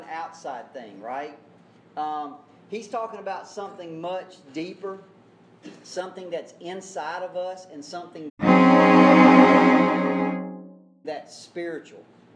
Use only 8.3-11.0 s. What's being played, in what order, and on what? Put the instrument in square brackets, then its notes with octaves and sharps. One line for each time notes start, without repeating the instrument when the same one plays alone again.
[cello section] F#3 C4 C#4 D#4 G#4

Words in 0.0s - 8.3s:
outside thing, right? Um, he's talking about something much deeper something that's inside of us and something